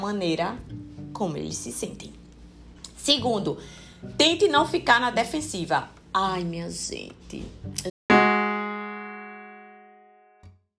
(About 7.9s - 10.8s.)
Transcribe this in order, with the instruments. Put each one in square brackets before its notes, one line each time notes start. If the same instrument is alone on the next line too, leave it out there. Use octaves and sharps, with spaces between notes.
[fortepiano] G#3 F#4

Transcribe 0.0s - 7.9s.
maneira como eles se sentem. Segundo, tente não ficar na defensiva. Ai, minha gente, eu